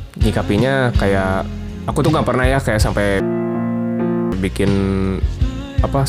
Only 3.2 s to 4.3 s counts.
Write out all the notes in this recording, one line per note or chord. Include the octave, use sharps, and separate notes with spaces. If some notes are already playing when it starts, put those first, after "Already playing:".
Already playing: A#2 F3 E5
A#2
F3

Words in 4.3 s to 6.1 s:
bikin apa